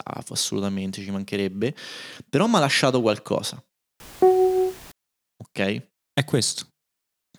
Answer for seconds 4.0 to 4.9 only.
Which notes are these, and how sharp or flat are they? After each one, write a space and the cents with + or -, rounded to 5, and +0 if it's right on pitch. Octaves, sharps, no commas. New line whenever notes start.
F#4 +10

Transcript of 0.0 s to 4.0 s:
assolutamente, ci mancherebbe, però mi ha lasciato qualcosa,